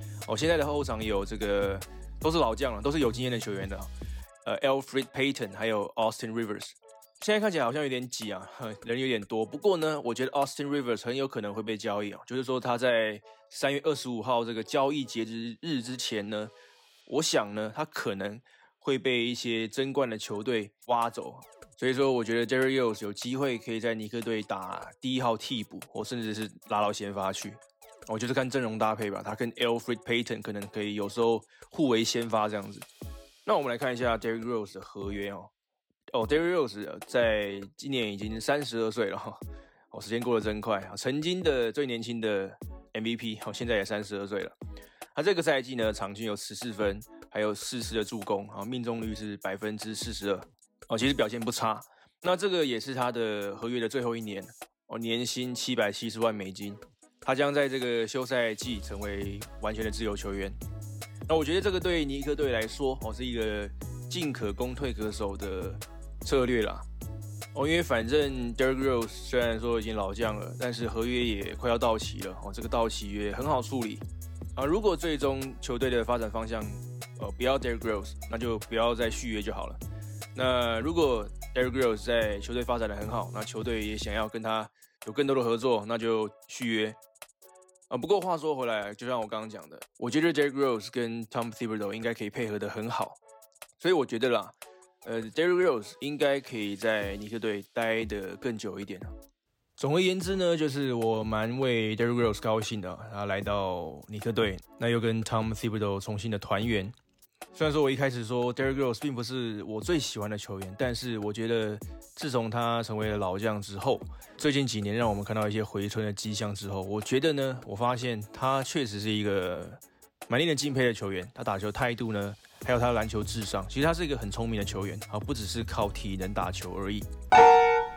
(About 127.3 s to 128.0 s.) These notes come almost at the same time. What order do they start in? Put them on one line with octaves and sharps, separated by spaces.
F#5 A5 A#4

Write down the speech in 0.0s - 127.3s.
哦，现在的后场有这个都是老将了，都是有经验的球员的。呃，Alfred Payton 还有 Austin Rivers，现在看起来好像有点挤啊，人有点多。不过呢，我觉得 Austin Rivers 很有可能会被交易啊，就是说他在 三月二十五号这个交易截止日之前呢，我想呢，他可能会被一些争冠的球队挖走。所以说，我觉得 Jerry Rose 有机会可以在尼克队打第一号替补，或甚至是拉到先发去。我就是看阵容搭配吧，他跟 Alfred Payton 可能可以有时候 互为先发这样子。那我们来看一下 Derrick Rose 的合约哦。哦，Derrick Rose 在今年已经三十二岁了哈。哦，时间过得真快啊！曾经的最年轻的 MVP，哦，现在也三十二岁了。他这个赛季呢，场均有十四分，还有四次的助攻，啊，命中率是百分之四十二，哦，其实表现不差。那这个也是他的合约的最后一年，哦，年薪七百七十万美金，他将在这个休赛季成为完全的自由球员。那我觉得这个对尼克队来说，哦，是一个进可攻退可守的策略啦。哦，因为反正 Derrick Rose 虽然说已经老将了，但是合约也快要到期了。哦，这个到期约很好处理啊。如果最终球队的发展方向，呃，不要 Derrick Rose，那就不要再续约就好了。那如果 Derrick Rose 在球队发展的很好，那球队也想要跟他 有更多的合作，那就续约啊。不过话说回来，就像我刚刚讲的，我觉得 Derrick Rose 跟 Tom Thibodeau 应该可以配合的很好，所以我觉得啦。呃，Derrick Rose 应该可以在尼克队待得更久一点 总而言之呢，就是我蛮为 Derrick Rose 高兴的，他来到尼克队，那又跟 Tom Thibodeau 重新的团圆。虽然说我一开始说 Derrick Rose 并不是我最喜欢的球员，但是我觉得 自从他成为了老将之后，最近几年让我们看到一些回春的迹象之后，我觉得呢，我发现他确实是一个蛮令人敬佩的球员。他打球态度呢？还有他的篮球智商，其实他是一个很聪明的球员啊，不只是靠体能打球而已。